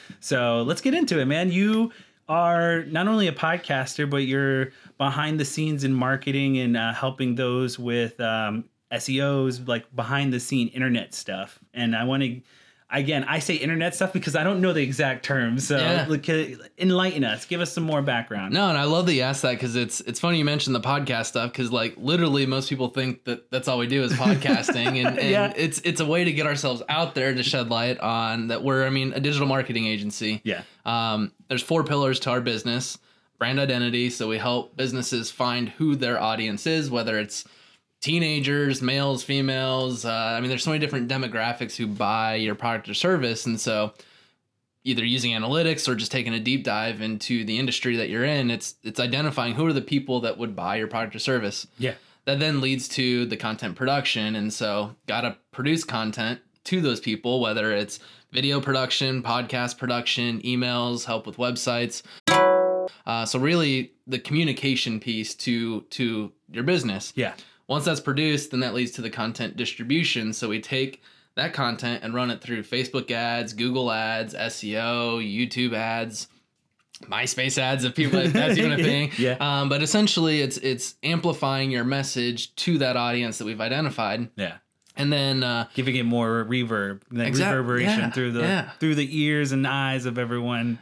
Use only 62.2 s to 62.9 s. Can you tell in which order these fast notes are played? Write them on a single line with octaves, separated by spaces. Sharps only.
E4 F#3 B4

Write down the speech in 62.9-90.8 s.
Uh, so really, the communication piece to to your business. Yeah. Once that's produced, then that leads to the content distribution. So we take that content and run it through Facebook ads, Google ads, SEO, YouTube ads, MySpace ads if people that's even a thing. yeah. Um, but essentially, it's it's amplifying your message to that audience that we've identified. Yeah. And then uh, giving it more reverb, exact, reverberation yeah, through the yeah. through the ears and eyes of everyone.